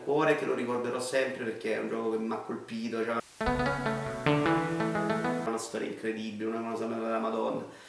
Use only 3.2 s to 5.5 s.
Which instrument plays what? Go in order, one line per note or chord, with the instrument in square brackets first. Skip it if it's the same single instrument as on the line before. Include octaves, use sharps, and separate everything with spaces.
[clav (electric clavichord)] A3
[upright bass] C#3 [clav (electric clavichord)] B3
[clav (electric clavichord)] B3
C#4
A3
[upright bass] B2
D3
E3
[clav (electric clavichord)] A3
G#3
A3
B3